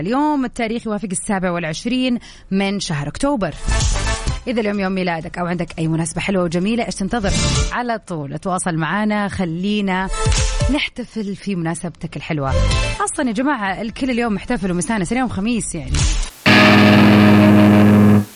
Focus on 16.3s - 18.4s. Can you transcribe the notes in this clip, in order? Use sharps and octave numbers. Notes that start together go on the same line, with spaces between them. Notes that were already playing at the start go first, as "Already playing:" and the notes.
G#2 B2